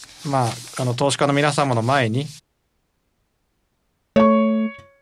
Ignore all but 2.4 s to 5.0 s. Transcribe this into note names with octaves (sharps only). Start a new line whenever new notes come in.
A3 C#5 C#6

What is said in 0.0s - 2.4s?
まあ、あの、投資家の皆様の前に、